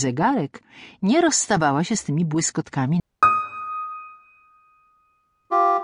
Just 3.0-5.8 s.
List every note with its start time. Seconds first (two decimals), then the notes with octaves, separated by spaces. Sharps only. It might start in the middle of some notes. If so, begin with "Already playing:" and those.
3.23 D#6
5.51 F4 G4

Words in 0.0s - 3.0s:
zegarek, nie rozstawała się z tymi błyskotkami